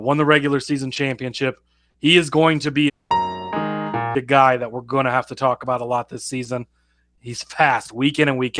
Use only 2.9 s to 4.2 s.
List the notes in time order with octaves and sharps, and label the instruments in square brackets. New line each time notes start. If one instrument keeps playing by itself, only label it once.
[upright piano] F#2 [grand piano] A#5
[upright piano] D#3 G#3
A#2